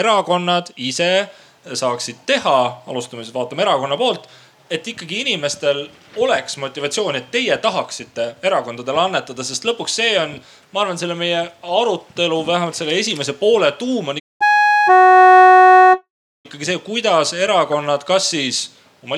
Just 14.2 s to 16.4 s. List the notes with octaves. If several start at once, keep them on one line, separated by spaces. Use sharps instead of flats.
G#5
F#4